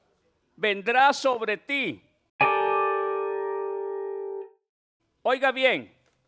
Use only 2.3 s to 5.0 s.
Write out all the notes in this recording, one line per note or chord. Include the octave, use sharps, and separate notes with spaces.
G4 A4 A#4 D5 G#5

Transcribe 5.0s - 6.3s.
Oiga bien,